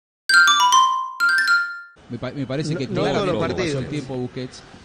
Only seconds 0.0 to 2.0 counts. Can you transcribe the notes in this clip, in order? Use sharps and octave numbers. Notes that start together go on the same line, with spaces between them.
G6
F6
D6
B5
C6
F6
G6
A6
F6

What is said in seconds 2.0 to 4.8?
Me, pa- me parece No- que no los pasó partidos. el tiempo Busquets.